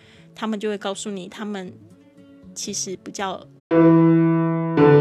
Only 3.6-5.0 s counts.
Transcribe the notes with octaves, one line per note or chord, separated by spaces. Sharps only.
E3
D3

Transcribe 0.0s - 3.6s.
他们就会告诉你，他们其实比较